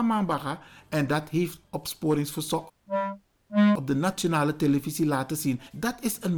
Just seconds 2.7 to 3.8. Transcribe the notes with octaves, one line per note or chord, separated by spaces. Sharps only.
G3
G#3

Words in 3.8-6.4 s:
op de nationale televisie laten zien. Dat is een